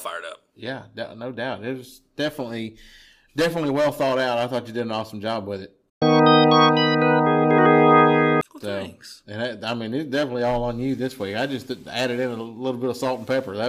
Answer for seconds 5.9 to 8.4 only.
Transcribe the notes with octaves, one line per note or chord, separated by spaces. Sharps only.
D#3 B3 D#4 C#6
D#6
C#6
B5
B4
G#4
G#4
F#4
G#4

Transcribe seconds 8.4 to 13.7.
Well, thanks. And that, I mean, it's definitely all on you this week. I just added in a little bit of salt and pepper. That